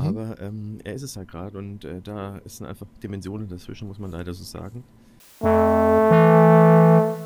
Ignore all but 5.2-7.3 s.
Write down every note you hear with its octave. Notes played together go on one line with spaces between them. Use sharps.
F2 A3
E3